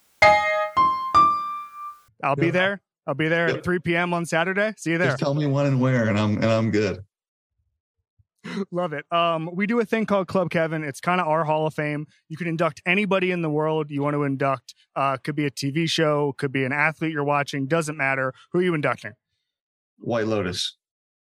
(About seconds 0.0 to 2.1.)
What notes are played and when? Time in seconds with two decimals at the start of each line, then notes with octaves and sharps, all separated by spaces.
0.22 D#5 G#5 C7
0.77 C6
1.15 D6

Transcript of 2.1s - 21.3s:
I'll yeah. be there. I'll be there yeah. at 3 p.m. on Saturday. See you there. Just tell me when and where, and I'm and I'm good. Love it. Um, we do a thing called Club Kevin. It's kind of our Hall of Fame. You can induct anybody in the world you want to induct. Uh, could be a TV show, could be an athlete you're watching. Doesn't matter. Who are you inducting? White Lotus.